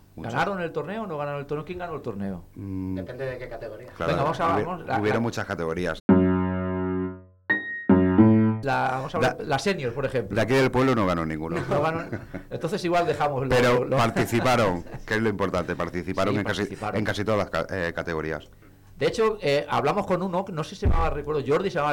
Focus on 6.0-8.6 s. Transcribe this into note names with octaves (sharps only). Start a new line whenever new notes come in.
F#2
A#6
F#2
A2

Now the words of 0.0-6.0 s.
Mucho. ¿Ganaron el torneo o no ganaron el torneo? ¿Quién ganó el torneo? Mm, Depende de qué categoría. claro, Venga, vamos a- hubi- vamos, la- hubieron la- muchas categorías.